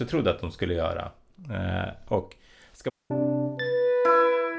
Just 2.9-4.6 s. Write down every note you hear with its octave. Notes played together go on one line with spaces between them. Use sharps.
C3 D4
B4 A6
E4